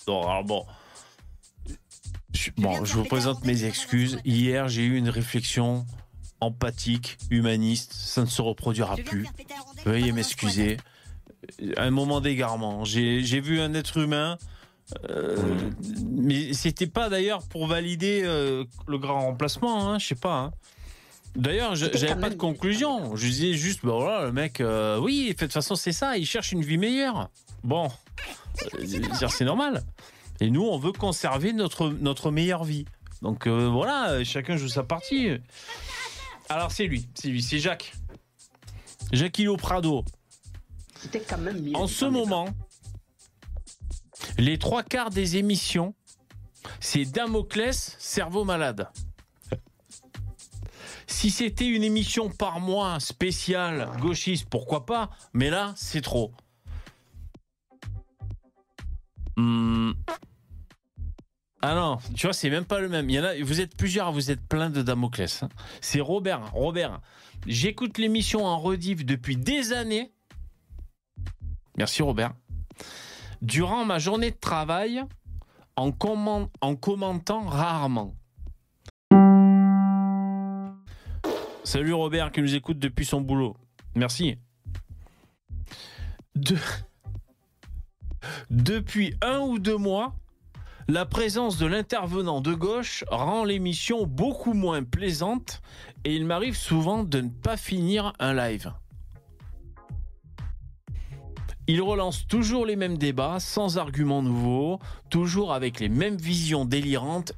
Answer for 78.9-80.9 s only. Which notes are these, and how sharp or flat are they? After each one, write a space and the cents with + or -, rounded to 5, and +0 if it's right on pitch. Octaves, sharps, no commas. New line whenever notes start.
G3 -15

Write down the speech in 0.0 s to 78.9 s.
Bon, alors bon. Je, bon, je vous présente mes excuses. Hier, j'ai eu une réflexion empathique, humaniste. Ça ne se reproduira plus. Veuillez m'excuser. Un moment d'égarement. J'ai vu un être humain. euh, mais c'était pas d'ailleurs pour valider euh, le grand remplacement, hein, je sais pas. hein. D'ailleurs, j'avais pas de conclusion. Je disais juste, bah voilà, le mec, euh, oui, de toute façon, c'est ça, il cherche une vie meilleure. Bon, c'est normal. Et nous, on veut conserver notre, notre meilleure vie. Donc euh, voilà, chacun joue sa partie. Alors c'est lui, c'est lui, c'est Jacques. Jacquillo Prado. C'était quand même mieux. En ce moment, les trois quarts des émissions, c'est Damoclès, cerveau malade. Si c'était une émission par mois spéciale gauchiste, pourquoi pas Mais là, c'est trop. Hmm. Ah non, tu vois, c'est même pas le même. Il vous êtes plusieurs, vous êtes plein de Damoclès. hein. C'est Robert. Robert, j'écoute l'émission en rediff depuis des années. Merci Robert. Durant ma journée de travail, en, commen- en commentant rarement.